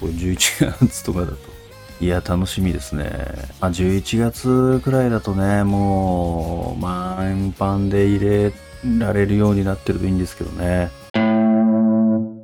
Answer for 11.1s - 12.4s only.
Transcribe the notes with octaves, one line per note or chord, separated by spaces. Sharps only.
A2